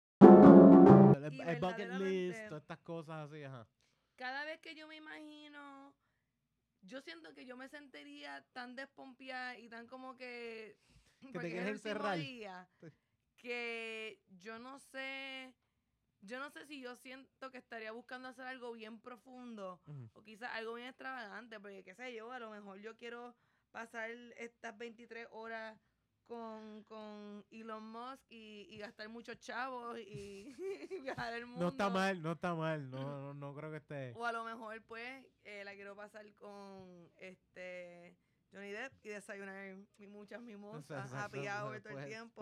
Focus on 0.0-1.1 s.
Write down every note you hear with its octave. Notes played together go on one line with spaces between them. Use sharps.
G3 G#3 C4 F4 F#4 A4
F3 F#3 A3 C#4
F4 F#4
C#3 G3 E4 G4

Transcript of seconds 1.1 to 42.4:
El, bucket list, todas estas cosas así, ajá. Cada vez que yo me imagino, yo siento que yo me sentiría tan despompeada y tan como que te porque es el último día, que yo no sé, yo no sé si yo siento que estaría buscando hacer algo bien profundo o quizás algo bien extravagante, porque qué sé yo, a lo mejor yo quiero pasar estas 23 horas con, con Elon Musk y, y gastar muchos chavos y, viajar el mundo. No está mal, no está mal. No, no, no creo que esté. O a lo mejor, pues, eh, la quiero pasar con este Johnny Depp y desayunar muchas mimosas, Exacto, happy hour todo el tiempo.